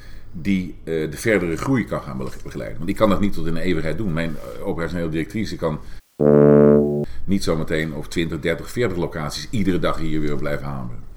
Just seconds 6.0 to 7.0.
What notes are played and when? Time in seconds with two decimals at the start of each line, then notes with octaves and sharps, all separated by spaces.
6.20 D2